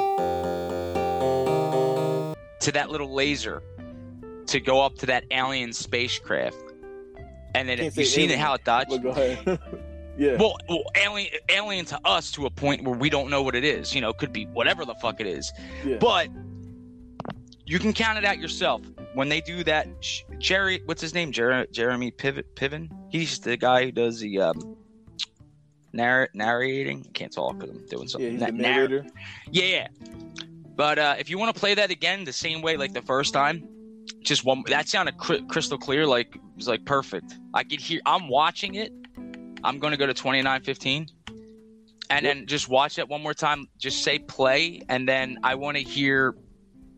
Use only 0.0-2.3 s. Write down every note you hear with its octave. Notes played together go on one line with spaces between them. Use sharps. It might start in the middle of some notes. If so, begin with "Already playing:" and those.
Already playing: G4
F2
F2
F2
F2 G4
C3
D#3 G4
C3
D#3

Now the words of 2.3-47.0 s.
to that little laser to go up to that alien spacecraft. And then if you've seen it how it dodged. Look, go ahead. yeah. Well, well, alien, alien to us to a point where we don't know what it is. You know, could be whatever the fuck it is. Yeah. But you can count it out yourself. When they do that, Jerry, what's his name? Jer- Jeremy Pivot Piven. He's the guy who does the um, narr- narrating. I can't talk because I'm doing yeah, something. he's Na- narrator. yeah, yeah. But uh, if you want to play that again the same way like the first time, just one that sounded cri- crystal clear. Like it was like perfect. I could hear. I'm watching it. I'm going to go to 2915, and then just watch that one more time. Just say play, and then I want to hear.